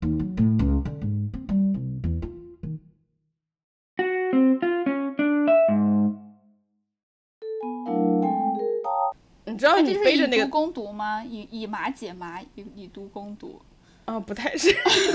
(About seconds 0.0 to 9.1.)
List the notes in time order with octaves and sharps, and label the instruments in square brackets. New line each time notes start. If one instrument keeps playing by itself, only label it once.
[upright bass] D#2
F#3
A2
C#2
D3
G#2
C4
G3
C2
E2
F4
D#3
[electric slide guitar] F#4
C4
F4
C#4
D4
E5
G#2
[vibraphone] A4
B3 G#5
F#3 A3 D4 E4 A#4 F5
G#3 A3 C4 A4 G5 G#5
G#4 A#4
C#5 F5 G5 A5 A#5 D#6